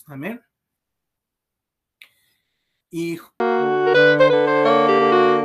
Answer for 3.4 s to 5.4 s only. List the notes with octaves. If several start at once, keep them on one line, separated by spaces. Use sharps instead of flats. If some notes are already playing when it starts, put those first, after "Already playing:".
Already playing: A#3 F#4
D3
A#4
D3 B4
C5
D3 B4
C5
A#3 C#5
G4
D3
F#4